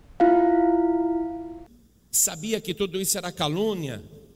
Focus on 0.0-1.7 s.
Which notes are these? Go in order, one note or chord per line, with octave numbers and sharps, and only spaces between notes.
E4 F4 F5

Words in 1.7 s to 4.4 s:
sabia que tudo isso era calúnia.